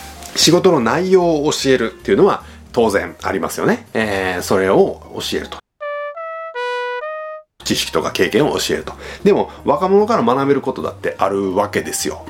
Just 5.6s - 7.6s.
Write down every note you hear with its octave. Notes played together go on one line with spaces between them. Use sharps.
D5
E5
B4
D#5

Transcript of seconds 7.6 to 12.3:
知識とか経験を教えると。でも、若者から学べることだってあるわけですよ。